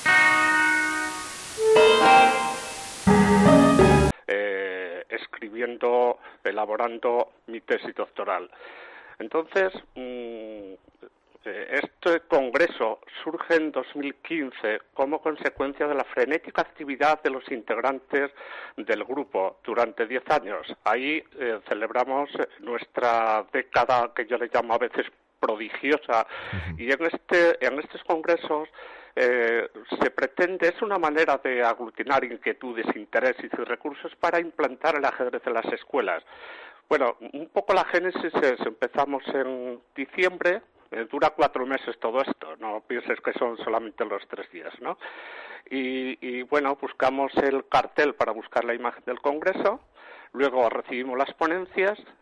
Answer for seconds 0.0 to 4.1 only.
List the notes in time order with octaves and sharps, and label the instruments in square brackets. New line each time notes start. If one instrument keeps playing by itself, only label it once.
[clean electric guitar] D#4 F#4
[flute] A4
[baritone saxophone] A#3 [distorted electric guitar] C5 [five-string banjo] D#5 B5
[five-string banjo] E3 C4 A#4 [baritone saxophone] A#3 [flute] G5
[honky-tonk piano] E2 G#4 [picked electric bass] G3
[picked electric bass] F3 A#3 C#4 [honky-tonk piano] D5 D#5
[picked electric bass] D2 [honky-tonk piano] G3 G#5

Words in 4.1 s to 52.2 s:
eh, escribiendo, elaborando mi tesis doctoral. Entonces, mm, eh, este congreso surge en 2015 como consecuencia de la frenética actividad de los integrantes del grupo durante 10 años. Ahí eh, celebramos nuestra década que yo le llamo a veces prodigiosa y en este en estos congresos eh, se pretende es una manera de aglutinar inquietudes, intereses y recursos para implantar el ajedrez en las escuelas. Bueno, un poco la génesis es empezamos en diciembre eh, dura cuatro meses todo esto, no pienses que son solamente los tres días, ¿no? Y, y, bueno, buscamos el cartel para buscar la imagen del Congreso, luego recibimos las ponencias